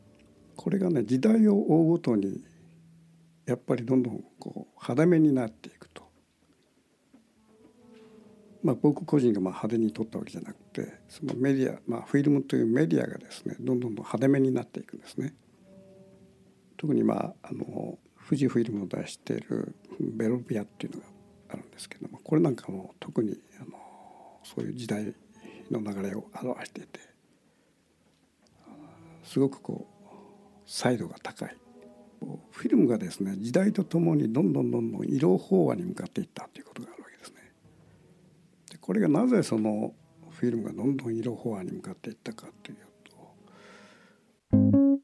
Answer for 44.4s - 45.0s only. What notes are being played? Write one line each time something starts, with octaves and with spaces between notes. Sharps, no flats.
G#2 C4
C#4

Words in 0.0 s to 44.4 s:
これがね時代を追うごとにやっぱりどんどんこう肌目になっていくと。まあ、僕個人がまあ派手に撮ったわけじゃなくてそのメディア、まあ、フィルムというメディアがですねどんどんどん派手めになっていくんですね。特にまああの富士フィルムの出しているベロビアっていうのがあるんですけどもこれなんかも特にあのそういう時代の流れを表していてすごくこう彩度が高いフィルムがですね時代とともにどんどんどんどん色飽和に向かっていったということがあるわけですね。これがなぜそのフィルムがどんどん色飽和に向かっていったかというと